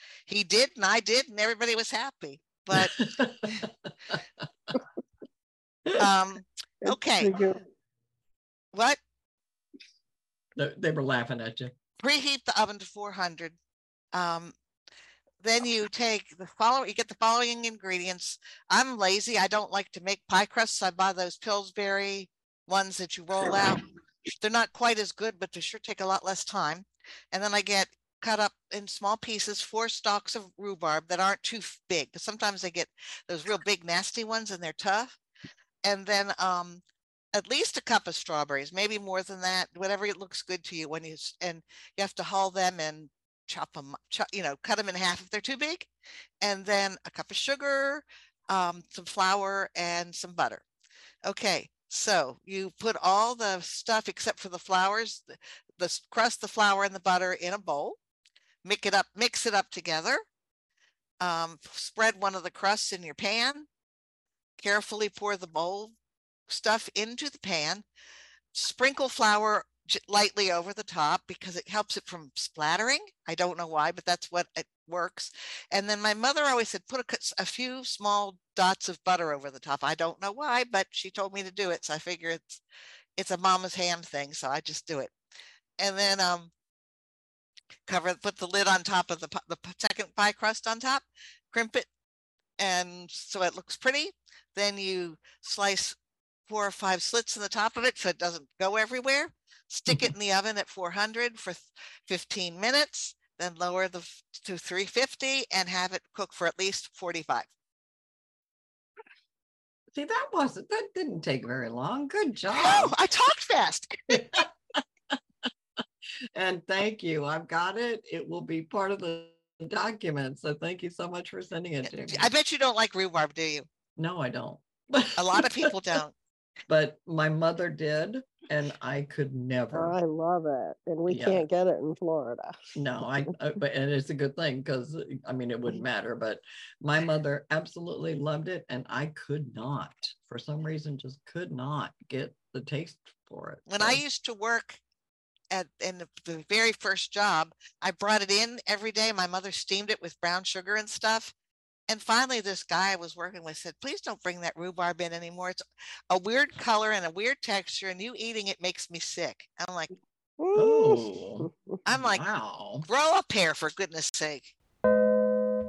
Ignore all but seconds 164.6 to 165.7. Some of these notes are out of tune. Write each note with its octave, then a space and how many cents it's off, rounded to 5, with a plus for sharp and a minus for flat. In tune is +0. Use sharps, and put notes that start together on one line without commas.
G#3 +45 C5 -45 D#5 +0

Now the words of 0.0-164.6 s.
he did and I did and everybody was happy but um Okay. what they they were laughing at you. preheat the oven to 400 um then you take the following you get the following ingredients. I'm lazy. I don't like to make pie crusts. I buy those pillsbury ones that you roll out. They're not quite as good but they sure take a lot less time. And then i get cut up in small pieces four stalks of rhubarb that aren't too big. Because sometimes they get those real big nasty ones and they're tough. And then um at least a cup of strawberries maybe more than that whatever it looks good to you when you and you have to hull them and chop them chop, you know cut them in half if they're too big and then a cup of sugar um, some flour and some butter. Okay so you put all the stuff except for the flowers, the, the crust the flour and the butter in a bowl. Mix it up mix it up together. Um, spread one of the crusts in your pan. Carefully pour the bowl stuff into the pan. Sprinkle flour lightly over the top because it helps it from splattering. I don't know why, but that's what it works. And then my mother always said, put a, a few small dots of butter over the top. I don't know why, but she told me to do it. So I figure it's, it's a mama's hand thing. So I just do it. And then, um, cover, put the lid on top of the, the second pie crust on top, crimp it. And so it looks pretty. Then you slice four or five slits in the top of it so it doesn't go everywhere. Stick it mm-hmm. in the oven at 400 for 15 minutes, then lower the to 350 and have it cook for at least 45. See, that wasn't that didn't take very long. Good job. Oh, I talked fast. and thank you. I've got it. It will be part of the document. So thank you so much for sending it eh, to me. I bet you don't like rhubarb, do you? No, I don't. A lot of people don't. But my mother did, and I could never. I love it, and we yeah. can't get it in Florida. No, I. Uh, but and it's a good thing because I mean it wouldn't matter. But my mother absolutely loved it, and I could not, for some reason, just could not get the taste for it. When so. I used to work at in the, the, very first job, I brought it in every day. My mother steamed it with brown sugar and stuff. And finally, this guy I was working with said, please don't bring that rhubarb in anymore. It's a weird color and a weird texture, and you eating it makes me sick. I'm like, oh, I'm like, wow. grow up here for goodness sake.